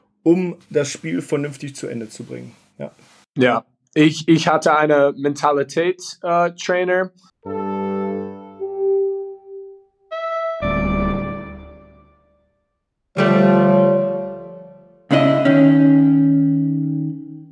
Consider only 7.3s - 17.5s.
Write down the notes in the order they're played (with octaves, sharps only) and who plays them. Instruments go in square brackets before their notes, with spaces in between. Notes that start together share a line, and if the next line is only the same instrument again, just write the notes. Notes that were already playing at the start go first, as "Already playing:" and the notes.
[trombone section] G2 A4
[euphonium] G4
[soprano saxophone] E5
[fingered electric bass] D1 D2 G3 [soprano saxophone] D5
[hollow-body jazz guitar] D2 G3 A3 [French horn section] F3 C#5
[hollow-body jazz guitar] C#2 C#3 D4 E4 D#5
D#3 C#4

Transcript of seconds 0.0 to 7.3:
um das Spiel vernünftig zu Ende zu bringen. Ja. Ja, ich, ich hatte eine Mentalitätstrainer